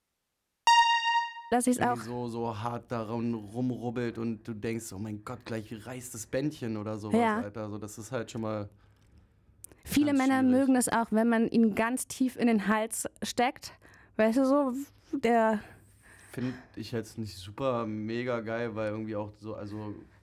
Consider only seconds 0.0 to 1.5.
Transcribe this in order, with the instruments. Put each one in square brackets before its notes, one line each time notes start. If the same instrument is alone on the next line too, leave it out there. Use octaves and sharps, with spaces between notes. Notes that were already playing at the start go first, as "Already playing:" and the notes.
[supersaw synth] A#5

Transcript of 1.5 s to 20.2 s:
lasse ich es auch. so, so hart daran rumrubbelt und du denkst, oh mein Gott, gleich reißt das Bändchen oder sowas, Ja. Alter. So, das ist halt schon mal. Viele Männer schwierig. mögen es auch, wenn man ihn ganz tief in den Hals steckt. Weißt du so, der. Finde ich jetzt nicht super mega geil, weil irgendwie auch so, also.